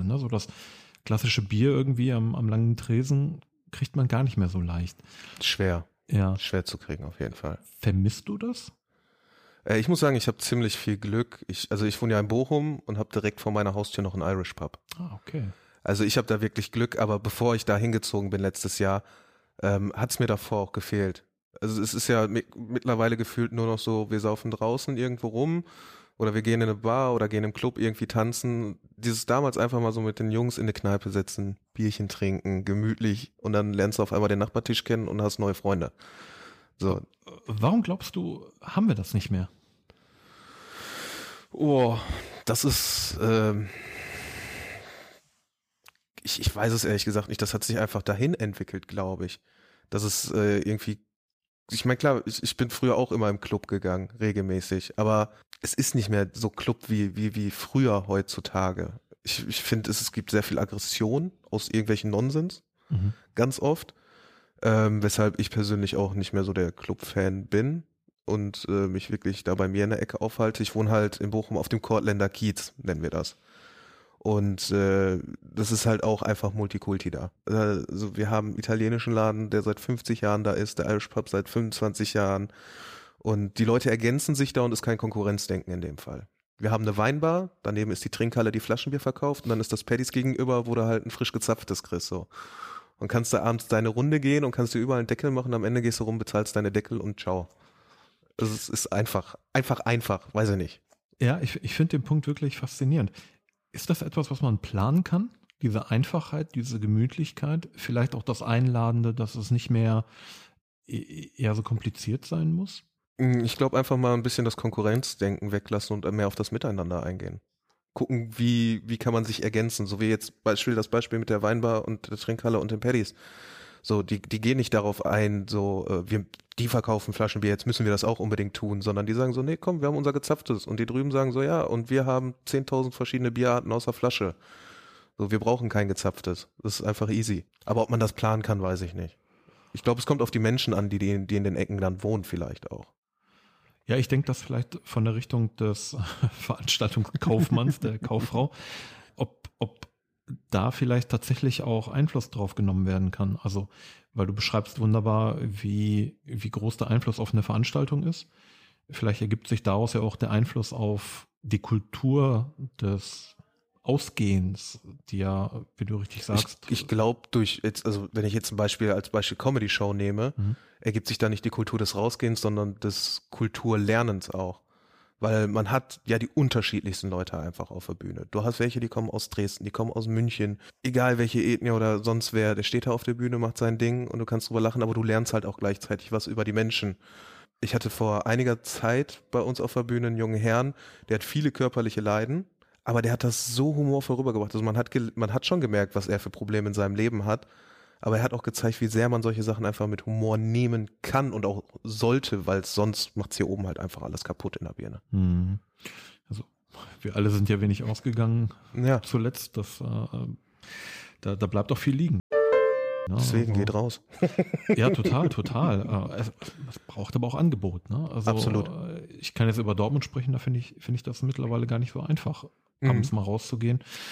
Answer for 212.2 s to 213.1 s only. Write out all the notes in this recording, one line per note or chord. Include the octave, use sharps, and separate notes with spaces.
A4 D5
C5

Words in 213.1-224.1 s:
Ne? Deswegen also, geht raus. ja, total, total. Äh, es, es braucht aber auch Angebot. Ne? Also, Absolut. Äh, ich kann jetzt über Dortmund sprechen, da finde ich, finde ich das mittlerweile gar nicht so einfach abends mhm. mal rauszugehen.